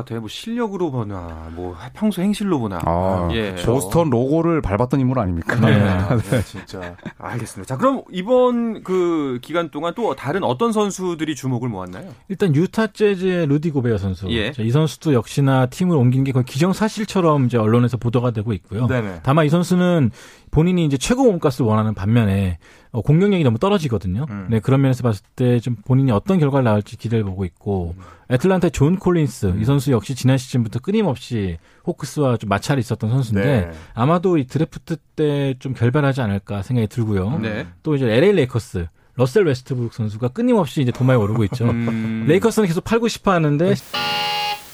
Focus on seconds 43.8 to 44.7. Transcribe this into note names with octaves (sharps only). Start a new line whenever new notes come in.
G#4 D5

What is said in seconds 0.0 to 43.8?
같아요. 뭐 실력으로 보나, 뭐 평소 행실로 보나. 아, 예. 보스턴 로고를 밟았던 인물 아닙니까? 네. 네. 네. 진짜. 알겠습니다. 자, 그럼 이번 그 기간 동안 또 다른 어떤 선수들이 주목을 모았나요? 일단 유타 재즈의 루디 고베어 선수. 예. 이 선수도 역시나 팀을 옮긴 게 거의 기정사실처럼 이제 언론에서 보도가 되고 있고요. 네네. 다만 이 선수는 본인이 이제 최고 몸값을 원하는 반면에 어, 공격력이 너무 떨어지거든요. 음. 네, 그런 면에서 봤을 때좀 본인이 어떤 결과를 나올지 기대를 보고 있고 음. 애틀란타 존 콜린스 음. 이 선수 역시 지난 시즌부터 끊임없이 호크스와 좀 마찰이 있었던 선수인데 네. 아마도 이 드래프트 때좀 결별하지 않을까 생각이 들고요. 네. 또 이제 LA 레이커스 러셀 웨스트브룩 선수가 끊임없이 이제 도마에 오르고 있죠. 음. 레이커스는 계속 팔고 싶어 하는데 그렇죠.